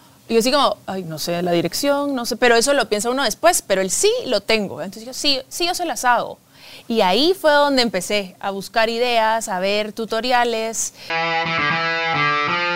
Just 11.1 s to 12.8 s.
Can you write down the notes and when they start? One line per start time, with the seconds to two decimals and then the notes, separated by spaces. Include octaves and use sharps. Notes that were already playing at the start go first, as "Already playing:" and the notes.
Already playing: E3
11.46 E3
11.59 D3
11.71 E3
12.14 D3
12.48 F3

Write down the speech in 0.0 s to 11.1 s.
Y yo así como, ay, no sé la dirección, no sé, pero eso lo piensa uno después, pero el sí lo tengo. Entonces yo, sí, sí, yo se las hago. Y ahí fue donde empecé a buscar ideas, a ver tutoriales,